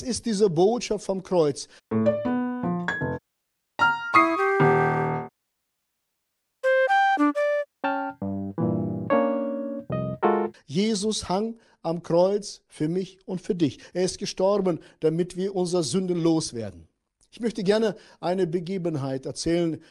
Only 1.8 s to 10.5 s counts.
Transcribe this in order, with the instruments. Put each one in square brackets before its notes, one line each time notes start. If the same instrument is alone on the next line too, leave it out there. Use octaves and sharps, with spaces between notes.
[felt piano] A2
D5
B3
F3
G#6
F1
[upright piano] A#5 F6
[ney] E4 [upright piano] C#6 D#6 C7
[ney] G4
[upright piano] D#1
[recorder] C5
G5
D4
D5
[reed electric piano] C#4 G5 A5 F6
G2
G2 A#2 E3
A#3 C#4 D4 C#5
C2 F2 D#5
G#3 F4 F#4 A4 A#4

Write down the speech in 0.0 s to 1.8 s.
ist diese Botschaft vom Kreuz.